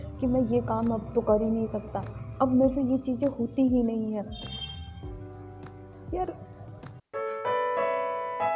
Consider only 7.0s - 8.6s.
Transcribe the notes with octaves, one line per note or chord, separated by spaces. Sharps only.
A4 C#5
B4 D5
C#5 E5
E5 G#5